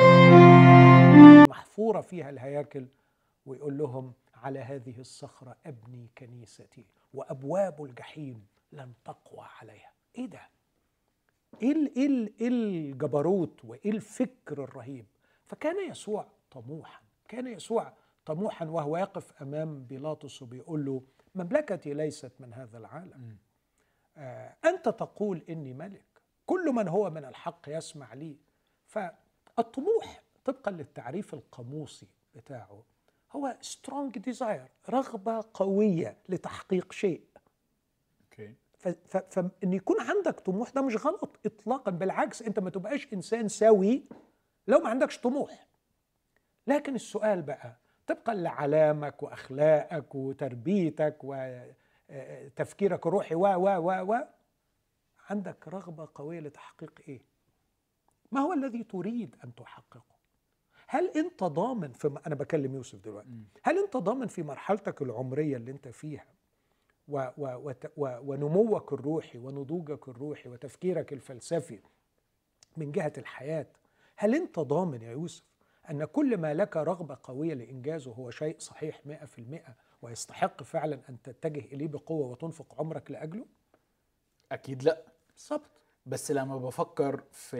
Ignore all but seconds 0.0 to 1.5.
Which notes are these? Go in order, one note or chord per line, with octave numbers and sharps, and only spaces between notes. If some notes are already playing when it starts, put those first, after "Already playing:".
Already playing: C3 F3 C5
F4
D4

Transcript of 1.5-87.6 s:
محفورة فيها الهياكل ويقول لهم على هذه الصخرة أبني كنيستي وأبواب الجحيم لن تقوى عليها. إيه ده؟ إيه إيه إيه الجبروت وإيه الفكر الرهيب؟ فكان يسوع طموحا كان يسوع طموحا وهو يقف أمام بيلاطس وبيقول له مملكتي ليست من هذا العالم. آه أنت تقول إني ملك. كل من هو من الحق يسمع لي. فالطموح طبقا للتعريف القاموسي بتاعه هو strong desire رغبة قوية لتحقيق شيء. okay. فان يكون عندك طموح ده مش غلط اطلاقا بالعكس أنت ما تبقاش إنسان سوي لو ما عندكش طموح. لكن السؤال بقى طبقا لعلامك وأخلاقك وتربيتك وتفكيرك الروحي و و و و. عندك رغبة قوية لتحقيق إيه؟ ما هو الذي تريد أن تحققه؟ هل أنت ضامن في أنا بكلم يوسف دلوقتي. هل أنت ضامن في مرحلتك العمرية اللي أنت فيها و و و ونموك الروحي ونضوجك الروحي وتفكيرك الفلسفي من جهة الحياة؟ هل أنت ضامن يا يوسف أن كل ما لك رغبة قوية لإنجازه هو شيء صحيح مئة في المئة ويستحق فعلا أن تتجه إليه بقوة وتنفق عمرك لأجله؟ أكيد لأ. بالظبط. بس لما بفكر في